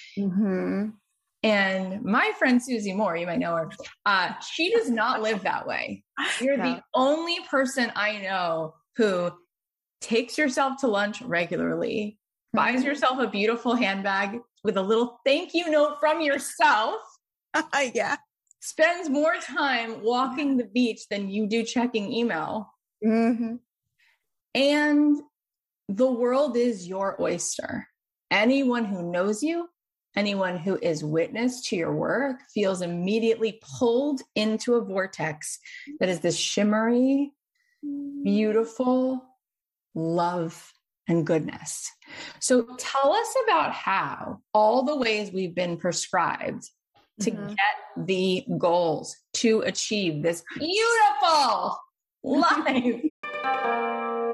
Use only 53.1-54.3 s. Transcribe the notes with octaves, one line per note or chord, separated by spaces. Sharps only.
D5
D5
C4
D5
A#3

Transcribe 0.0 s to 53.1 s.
Mm-hmm. And my friend Susie Moore, you might know her, uh, she does not live that way. You're the only person I know who takes yourself to lunch regularly, buys mm-hmm. yourself a beautiful handbag with a little thank you note from yourself. yeah. Spends more time walking the beach than you do checking email Mm-hmm. And the world is your oyster. Anyone who knows you, anyone who is witness to your work feels immediately pulled into a vortex that is this shimmery, beautiful love and goodness. So tell us about how all the ways we've been prescribed to mm-hmm. get the goals to achieve this beautiful life